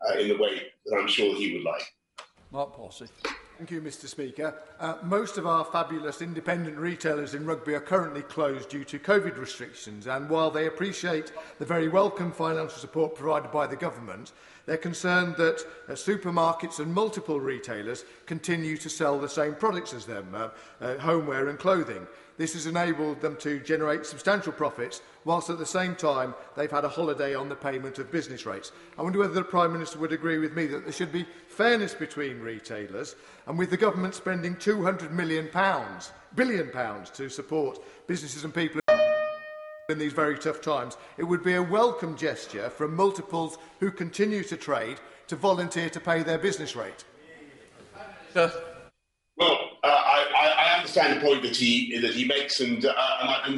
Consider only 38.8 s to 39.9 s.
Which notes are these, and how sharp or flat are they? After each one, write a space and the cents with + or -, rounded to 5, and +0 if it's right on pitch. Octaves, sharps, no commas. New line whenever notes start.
D#5 -25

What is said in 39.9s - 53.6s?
in these very tough times, it would be a welcome gesture from multiples who continue to trade to volunteer to pay their business rate. Uh, well, uh, I, I, understand the point that he that he makes, and uh, and,